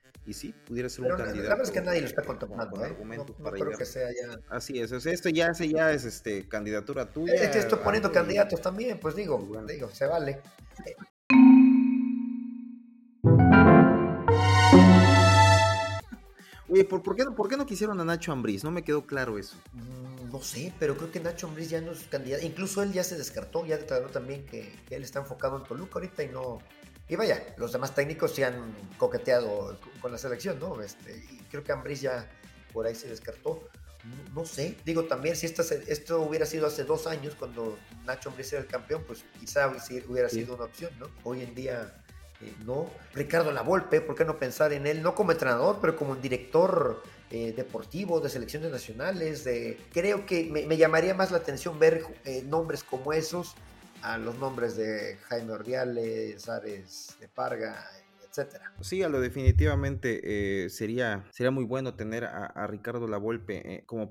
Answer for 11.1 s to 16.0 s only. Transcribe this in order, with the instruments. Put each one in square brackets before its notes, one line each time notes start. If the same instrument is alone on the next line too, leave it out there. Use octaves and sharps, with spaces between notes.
[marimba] A#3 C4
[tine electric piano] A2 C3 E3
F2 F#5
F2 G#3 A3 G5 B5 F6
D#3 E3 F#3 A3 C4 F4
[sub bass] G2 [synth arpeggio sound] A#4 [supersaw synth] F#5 A#5 C6
[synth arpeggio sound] F#3 C#4 [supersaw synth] E5 A5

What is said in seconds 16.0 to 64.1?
Oye, ¿por, por, qué, ¿por qué no quisieron a Nacho Ambriz? No me quedó claro eso. Mm, no sé, pero creo que Nacho Ambriz ya no es candidato. Incluso él ya se descartó, ya declaró también que, que él está enfocado en Toluca ahorita y no, Y vaya, los demás técnicos se han coqueteado con la selección, ¿no? Este, y creo que Ambris ya por ahí se descartó. No, sé, digo también si esto hubiera sido hace dos años cuando Nacho Ambriz era el campeón, pues quizá hubiera sido una opción, ¿no? Hoy en día eh, no. Ricardo Lavolpe, ¿por qué no pensar en él? No como entrenador, pero como director eh, deportivo de selecciones nacionales. Creo que me, llamaría más la atención ver eh, nombres como esos a los nombres de Jaime Ordiales, Ares de Parga, etcétera. Sí, a lo definitivamente eh, sería, sería muy bueno tener a, Ricardo Lavolpe eh, como